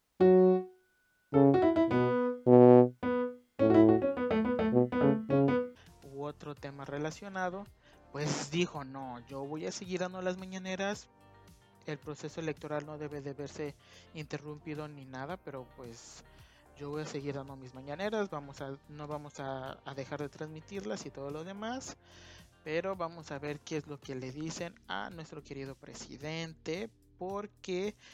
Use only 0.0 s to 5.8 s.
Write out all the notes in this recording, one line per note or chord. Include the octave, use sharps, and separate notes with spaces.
F#3 F#4
C#3 A4
F#4
E4
E4
B2 B3
B2
B3
A2 C#4
F#4
E4
F#4
C#4
B3
A3
B3
A3
B2
B3
C#3 A3
C#3 C#4
B3